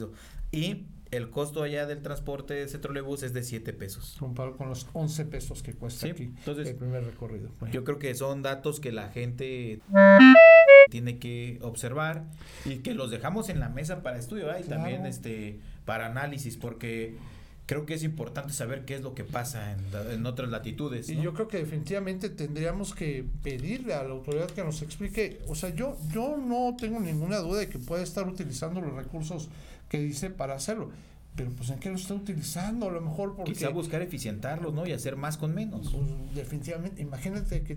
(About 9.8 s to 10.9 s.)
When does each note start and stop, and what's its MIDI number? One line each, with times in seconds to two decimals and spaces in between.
9.90 10.15 55
10.19 10.34 60
10.35 10.61 76
10.67 10.84 73